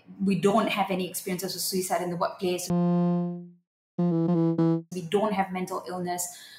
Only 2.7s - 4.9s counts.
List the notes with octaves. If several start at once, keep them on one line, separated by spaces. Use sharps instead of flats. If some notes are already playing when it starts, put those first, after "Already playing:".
Already playing: F3
F3
E3
F3
E3
E3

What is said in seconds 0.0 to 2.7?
we don't have any experiences of suicide in the workplace.